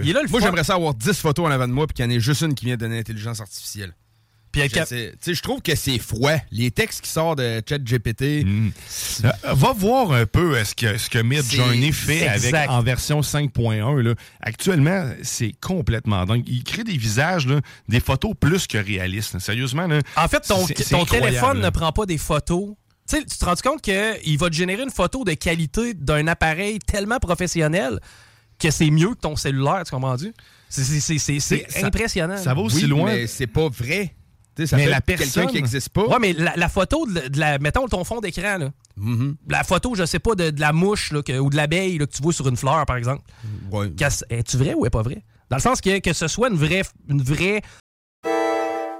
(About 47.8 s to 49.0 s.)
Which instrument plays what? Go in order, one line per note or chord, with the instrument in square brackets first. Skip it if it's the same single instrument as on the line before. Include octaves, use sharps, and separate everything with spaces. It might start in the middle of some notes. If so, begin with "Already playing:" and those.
[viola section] E4 A4 D5 [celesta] A#4 [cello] E5 [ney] G5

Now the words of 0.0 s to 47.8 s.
il est là le Moi, j'aimerais ça avoir 10 photos en avant de moi, puis qu'il y en ait juste une qui vient de l'intelligence artificielle. Puis Je cap- sais- tu sais, je trouve que c'est froid. Les textes qui sortent de ChatGPT. Euh, va voir un peu euh, ce que, ce que Midjourney fait avec en version 5.1. là. Actuellement, c'est complètement dingue. Il crée des visages, là, des photos plus que réalistes. là. Sérieusement, là, En fait, ton, téléphone là. ne prend pas des photos. Tu te rends compte qu'il va te générer une photo de qualité d'un appareil tellement professionnel que c'est mieux que ton cellulaire, tu comprends-tu? C'est- ça- impressionnant. ça va aussi Oui, loin. mais c'est pas vrai. Ça Mais la personne- qui n'existe pas. Ouais, mais la, la photo, de, la- de la, mettons ton fond d'écran, là. Mhm. la photo, je sais pas, de, de la mouche là, que- ou de l'abeille que tu vois sur une fleur, par exemple. Ouais. Es-tu vrai ou est pas vrai? Dans le sens que, que ce soit une vraie, une vraie